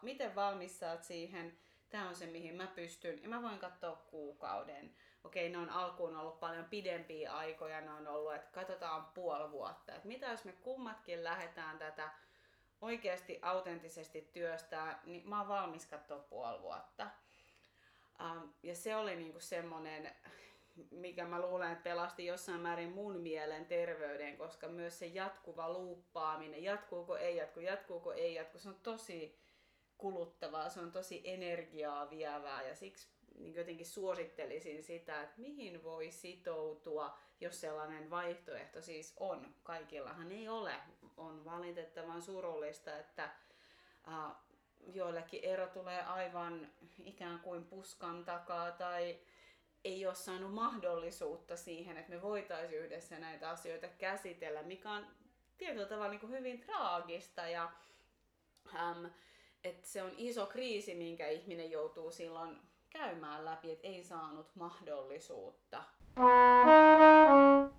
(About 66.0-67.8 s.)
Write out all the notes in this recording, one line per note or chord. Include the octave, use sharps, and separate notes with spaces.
B3
D#4
D#4
C#4